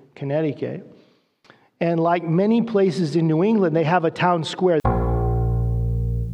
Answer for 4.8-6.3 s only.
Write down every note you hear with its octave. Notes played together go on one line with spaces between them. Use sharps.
A#1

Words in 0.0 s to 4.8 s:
Connecticut. And like many places in New England, they have a town square.